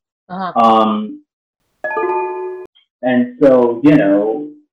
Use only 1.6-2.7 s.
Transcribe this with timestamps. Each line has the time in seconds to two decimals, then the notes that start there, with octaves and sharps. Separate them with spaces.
1.84 D#5
1.90 A5
1.97 A4
2.03 F#4
2.09 A5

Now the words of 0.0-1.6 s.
Uh-huh. Um,